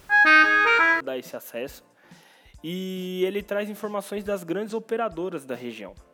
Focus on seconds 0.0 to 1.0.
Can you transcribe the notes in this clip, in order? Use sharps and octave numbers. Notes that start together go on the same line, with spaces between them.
G#5
D#4
G#4
A#4
E4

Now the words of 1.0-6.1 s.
dar esse acesso e ele traz informações das grandes operadoras da região.